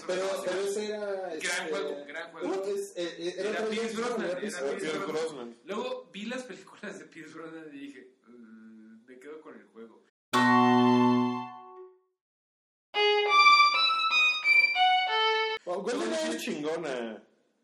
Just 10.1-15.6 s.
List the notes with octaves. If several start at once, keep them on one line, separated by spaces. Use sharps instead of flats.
B2 F#4 A5 C6 E6
G#4
D6
E6
D#6
D7
F#5
A4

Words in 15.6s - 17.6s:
GoldenEye es chingona.